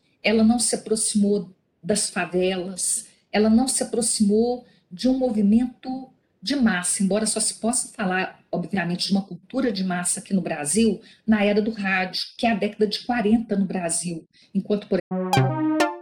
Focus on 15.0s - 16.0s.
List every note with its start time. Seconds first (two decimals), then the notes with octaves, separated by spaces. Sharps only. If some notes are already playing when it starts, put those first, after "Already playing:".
15.11 F#3
15.33 C3 G5
15.49 D#4
15.80 F4 D5 A5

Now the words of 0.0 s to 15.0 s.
ela não se aproximou das favelas, ela não se aproximou de um movimento de massa, embora só se possa falar, obviamente, de uma cultura de massa aqui no Brasil na era do rádio, que é a década de 40 no Brasil, enquanto, por